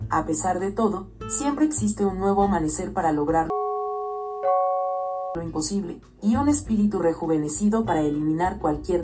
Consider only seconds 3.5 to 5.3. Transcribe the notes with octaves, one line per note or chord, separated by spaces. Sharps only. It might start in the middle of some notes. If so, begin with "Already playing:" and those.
Already playing: G#4 F#5 C#6
C#5 F#5 C#6